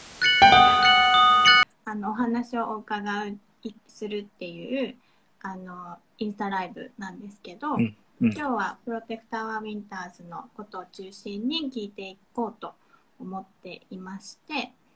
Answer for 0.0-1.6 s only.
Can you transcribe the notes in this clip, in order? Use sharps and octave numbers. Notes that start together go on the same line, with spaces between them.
F#6 A6 C#7 F#7
G5
F#5 D#6
F#6 A6 C#7 F#7
D#6
F#6 A6 C#7 F#7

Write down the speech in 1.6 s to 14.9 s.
あのお話をお伺いするっていうあのインスタライブなんですけど、うんうん。今日はプロテクターウィンターズのことを中心に聞いていこうと思っていまして、